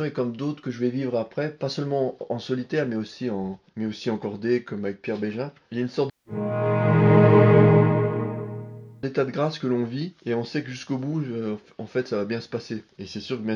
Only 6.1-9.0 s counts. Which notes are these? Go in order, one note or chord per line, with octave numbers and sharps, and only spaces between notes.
A#2 D#3 G#3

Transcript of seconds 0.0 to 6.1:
et comme d'autres que je vais vivre après, pas seulement en solitaire, mais aussi en, mais aussi en cordée, comme avec Pierre Bégin. Il y a une sorte